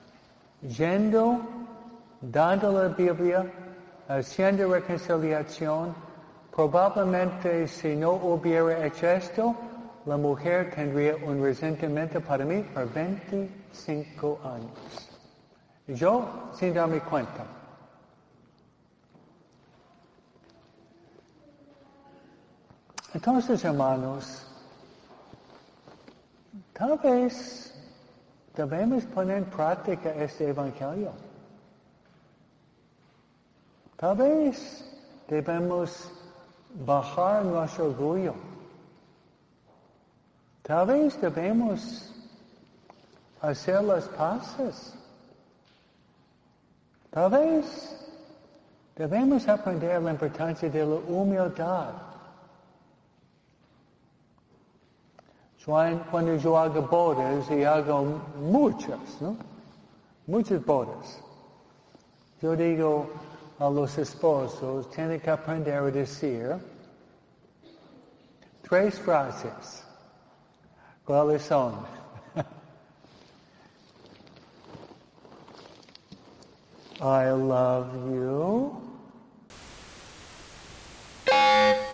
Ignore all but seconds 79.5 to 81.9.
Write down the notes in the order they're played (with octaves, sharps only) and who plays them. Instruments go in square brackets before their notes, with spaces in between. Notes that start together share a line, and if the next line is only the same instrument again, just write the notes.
[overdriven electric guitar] C5 G#5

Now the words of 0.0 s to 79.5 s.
Yendo, dando la Biblia, haciendo reconciliación, probablemente si no hubiera hecho esto, la mujer tendría un resentimiento para mí por 25 años. Yo sin darme cuenta. Entonces, hermanos, tal vez Debemos poner en práctica este evangelio. Tal vez debemos bajar nuestro orgullo. Tal vez debemos hacer las paces. Tal vez debemos aprender la importancia de la humildad. Cuando yo hago bodas, y hago muchas, ¿no? Muchas bodas. Yo digo a los esposos, tienen que aprender a decir tres frases. ¿Cuáles son? I love you.